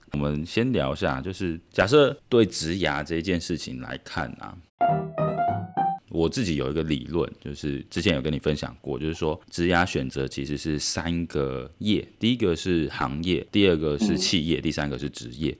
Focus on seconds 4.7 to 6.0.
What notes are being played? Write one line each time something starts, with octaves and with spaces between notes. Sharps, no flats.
F5
D#2 D#3 G3 E5
D#2 D#3 G3 D#5
E5
F5
G#2 F3 F#5
F3 G5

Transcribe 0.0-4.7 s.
我们先聊一下，就是假设对职牙这件事情来看啊。